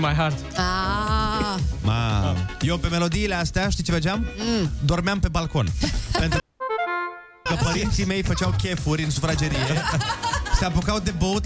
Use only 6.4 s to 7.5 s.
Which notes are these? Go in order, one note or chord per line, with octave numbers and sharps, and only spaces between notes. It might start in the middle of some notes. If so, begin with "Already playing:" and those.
C5
A4
F5
F4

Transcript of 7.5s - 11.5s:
că părinții mei făceau chefuri în sufragerie. Se apucau de băut